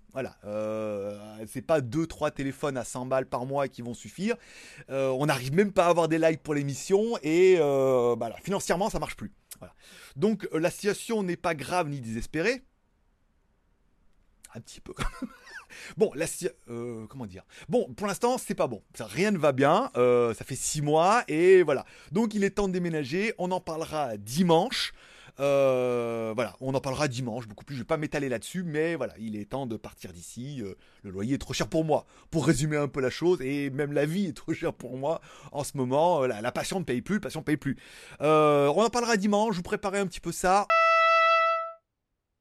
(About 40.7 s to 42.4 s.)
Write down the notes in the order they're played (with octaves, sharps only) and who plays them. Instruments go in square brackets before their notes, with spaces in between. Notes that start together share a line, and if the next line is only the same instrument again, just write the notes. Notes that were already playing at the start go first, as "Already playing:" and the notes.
Already playing: [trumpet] E5